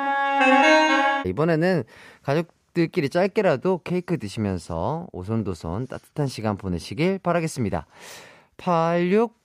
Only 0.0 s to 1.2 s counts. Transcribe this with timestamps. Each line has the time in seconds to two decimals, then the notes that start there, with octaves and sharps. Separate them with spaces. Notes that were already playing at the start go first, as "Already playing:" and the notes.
Already playing: C#4
0.40 C4
0.51 C#4
0.62 D#4
0.89 C#4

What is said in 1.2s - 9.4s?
이번에는 가족들끼리 짧게라도 케이크 드시면서 오손도손 따뜻한 시간 보내시길 바라겠습니다. 86